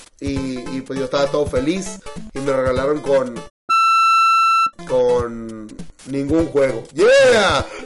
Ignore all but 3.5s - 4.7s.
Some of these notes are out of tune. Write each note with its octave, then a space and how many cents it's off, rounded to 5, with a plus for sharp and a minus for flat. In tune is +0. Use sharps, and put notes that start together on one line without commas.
E6 +25